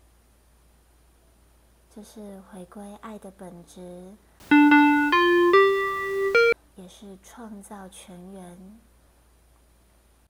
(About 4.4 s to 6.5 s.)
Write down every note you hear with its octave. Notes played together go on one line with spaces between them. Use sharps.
D4
D4
F4
G4
A#4